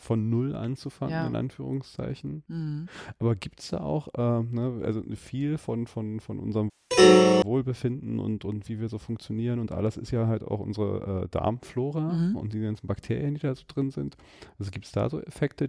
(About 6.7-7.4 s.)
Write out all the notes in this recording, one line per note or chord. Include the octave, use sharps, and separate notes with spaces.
B4
G#2 F#3 F#4 A4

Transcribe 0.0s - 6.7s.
von Null anzufangen, ja. in Anführungszeichen. Mhm. Aber gibt's da auch, äh, ne, also viel von, von, von unserem